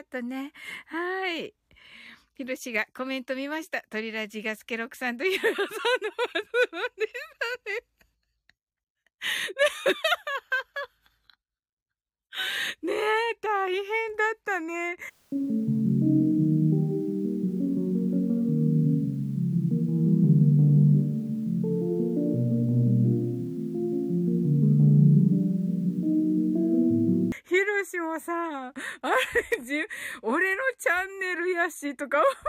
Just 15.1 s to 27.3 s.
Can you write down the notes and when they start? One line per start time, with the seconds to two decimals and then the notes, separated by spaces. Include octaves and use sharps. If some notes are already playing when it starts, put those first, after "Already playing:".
15.32 C#4
15.50 A3
15.67 C#3
15.85 F#3
16.02 D#4
16.20 A#3
16.37 D#3
16.55 G3
16.72 G4
16.90 D#4
17.08 G3
17.25 A#3
17.43 F#3
17.60 C#4
17.77 F#3
17.95 A#3
18.13 C#4
18.30 A#3
18.48 D#3
18.66 F#3
18.83 C#3
19.00 G#3
19.18 C#3
19.36 F3
19.53 E3
19.71 A#3
19.88 E3
20.06 G3
20.23 D3
20.41 A#3
20.59 D3
20.76 G3
20.94 D4
21.11 A3
21.29 C#3
21.46 F3
21.64 A4
21.81 F4
21.99 A#3
22.16 D4
22.34 B2
22.51 A#3
22.69 B2
22.86 G3
23.04 F4
23.22 C4
23.39 E3
23.57 A3
23.74 F4
23.92 C#4
24.09 F3
24.27 A#3
24.45 D3
24.62 G#3
24.80 D3
24.97 F3
25.15 G3
25.32 D4
25.50 G3
25.67 A#3
25.85 F#3
26.03 D#4
26.20 F#3
26.37 A#3
26.55 E4
26.73 B3
26.90 A2
27.08 F#3